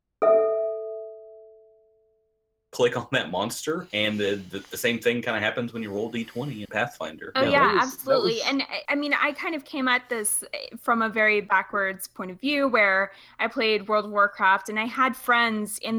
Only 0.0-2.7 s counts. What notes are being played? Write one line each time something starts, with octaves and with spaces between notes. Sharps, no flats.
A4 E5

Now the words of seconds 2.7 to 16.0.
click on that monster monster, and the the, the same thing kind of happens when you roll d20 in Pathfinder. Oh Yeah, yeah, was- absolutely. was- And I- I mean, I kind of came at this eh, from a very backwards point of view, where I played World of Warcraft, and I had friends in